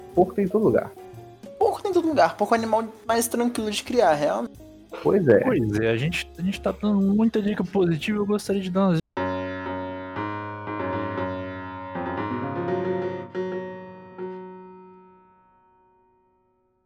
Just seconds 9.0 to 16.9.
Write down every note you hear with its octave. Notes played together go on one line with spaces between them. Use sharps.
F#2
F#2
G#2
G#2
F#2
G#2
F#2
F2
F#2
G#2
B2
C#3
F3
F#3
F#3
F#3
F#3
F#3
F#3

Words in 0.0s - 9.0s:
Porco tem em todo lugar. Porco tem em todo lugar. Porco é um animal mais tranquilo de criar, realmente. Pois é. Pois é, a gente, a gente tá dando muita dica positiva, eu gostaria de dar umas